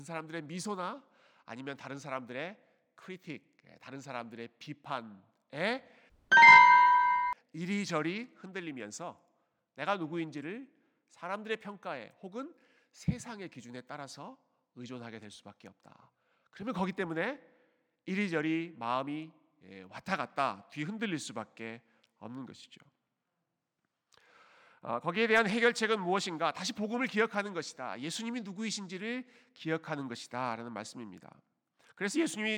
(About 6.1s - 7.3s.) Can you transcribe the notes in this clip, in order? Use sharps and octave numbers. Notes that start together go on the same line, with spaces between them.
G6
A#5
C7
B5
G6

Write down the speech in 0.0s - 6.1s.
사람들의 미소나 아니면 다른 사람들의 critic, 예, 다른 사람들의 비판에